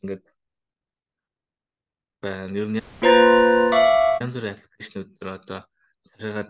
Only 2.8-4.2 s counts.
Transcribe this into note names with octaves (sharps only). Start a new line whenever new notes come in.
A#3 F4 B4 C5 A#5 A6
E5 F5 C#6 D6